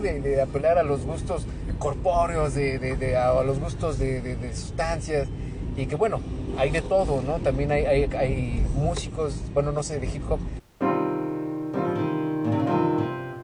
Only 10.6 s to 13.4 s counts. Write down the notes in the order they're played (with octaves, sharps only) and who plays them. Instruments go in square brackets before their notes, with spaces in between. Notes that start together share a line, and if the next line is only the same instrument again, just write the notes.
[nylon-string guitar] C3 D#3 [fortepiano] G3 C4 F4
[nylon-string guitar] D#3 [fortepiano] G3 C4 F4
[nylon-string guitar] F3
C3 D#3
A#2
C3
C#3
[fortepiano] G2 F3 C4 F4 [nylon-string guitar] C3 D#3
[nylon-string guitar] C3